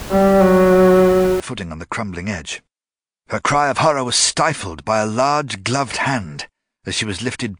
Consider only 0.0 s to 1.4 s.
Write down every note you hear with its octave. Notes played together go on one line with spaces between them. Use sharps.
G3
F#3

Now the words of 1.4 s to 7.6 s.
footing on the crumbling edge. Her cry of horror was stifled by a large gloved hand as she was lifted